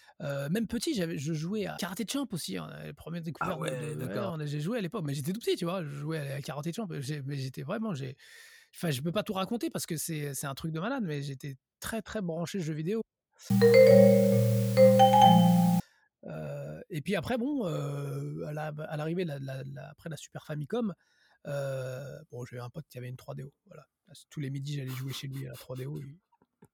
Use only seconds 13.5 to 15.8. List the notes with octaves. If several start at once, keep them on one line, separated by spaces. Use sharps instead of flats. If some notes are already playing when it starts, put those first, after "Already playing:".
Already playing: A#2 G3
A#4
C5
A#2 G3 C#5
A#2 G3
A#2 G3 C5
G5
G#5
A#2 F3 G#3 G5